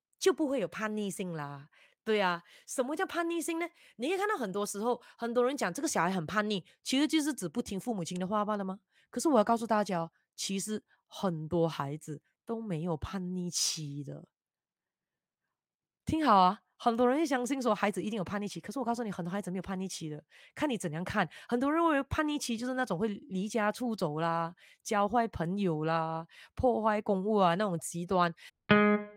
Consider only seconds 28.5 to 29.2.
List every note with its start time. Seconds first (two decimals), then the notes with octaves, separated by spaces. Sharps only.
28.71 G#3